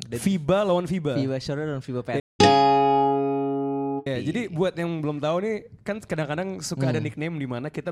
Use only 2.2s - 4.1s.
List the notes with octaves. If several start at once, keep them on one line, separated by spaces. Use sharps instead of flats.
C#3 G#4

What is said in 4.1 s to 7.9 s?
Iya, jadi buat yang belum tahu nih, kan kadang-kadang suka ada nickname di mana kita